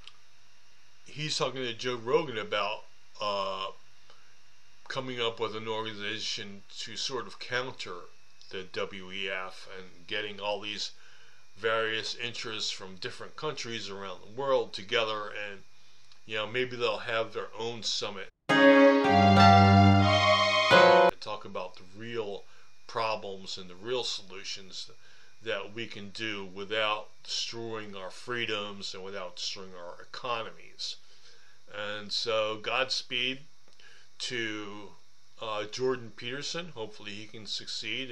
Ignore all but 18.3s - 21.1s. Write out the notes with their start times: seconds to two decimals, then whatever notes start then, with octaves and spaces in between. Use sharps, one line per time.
18.49 C#4 D#4 G#4 C#5
19.04 G2 G4 F5
19.36 G3 A5
19.97 D#5 C6 C#6
20.71 F3 F#3 B4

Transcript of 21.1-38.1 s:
and talk about the real problems and the real solutions that we can do without destroying our freedoms and without destroying our economies. And so, Godspeed to uh, Jordan Peterson. Hopefully, he can succeed,